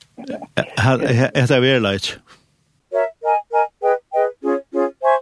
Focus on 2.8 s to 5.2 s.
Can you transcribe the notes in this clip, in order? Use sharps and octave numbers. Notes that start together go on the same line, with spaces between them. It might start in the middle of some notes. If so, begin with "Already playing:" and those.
F#4 A#4 C#5 E5
A#4 D#5 G#5
A#4 D#5 G#5
G#4 B4 D#5 G5
G#4 B4 D#5 G5
C#4 F4 G#4 C#5
C#4 F4 G#4 C#5
C5 E5 G#5 C#6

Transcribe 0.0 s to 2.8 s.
vi er verleit.